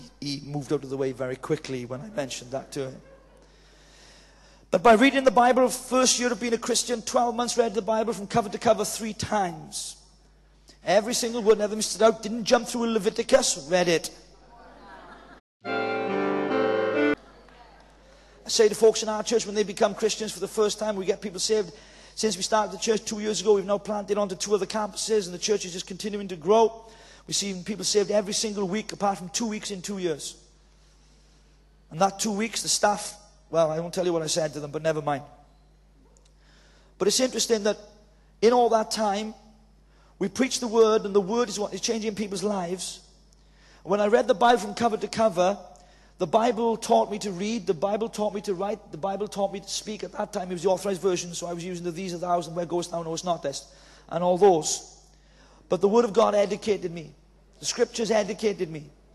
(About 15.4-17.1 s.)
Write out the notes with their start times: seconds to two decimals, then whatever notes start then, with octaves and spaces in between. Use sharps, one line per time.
15.64 A2 G3 C4 F5
16.07 D2 C3 G3
16.50 A2 G3 C4
16.92 A2 A3 D4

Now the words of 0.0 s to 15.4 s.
he, moved out of the way very quickly when I mentioned that to him. But by reading the Bible, first year of being a Christian, 12 months read the Bible from cover to cover three times. Every single word, never missed it out, didn't jump through Leviticus, read it.